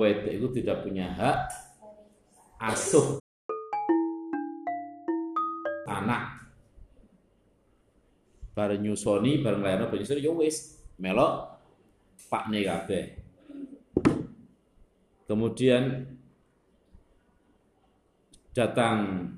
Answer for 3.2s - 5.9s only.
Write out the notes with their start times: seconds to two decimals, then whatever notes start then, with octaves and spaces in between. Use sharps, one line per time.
3.49 A4
3.73 G#5
3.89 E4
4.33 D4
4.67 F5
5.08 E4
5.36 D#6
5.65 D5